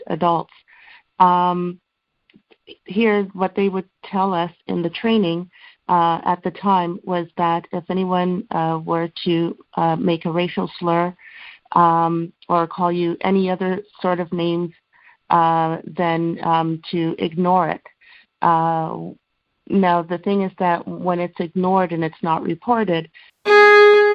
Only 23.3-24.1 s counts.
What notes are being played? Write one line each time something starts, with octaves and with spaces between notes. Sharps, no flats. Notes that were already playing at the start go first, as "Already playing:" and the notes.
G#4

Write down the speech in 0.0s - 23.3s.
adults. Um, here, what they would tell us in the training uh, at the time was that if anyone uh, were to uh, make a racial slur um, or call you any other sort of names, uh, then um, to ignore it. Now, the thing is that when it's ignored and it's not reported,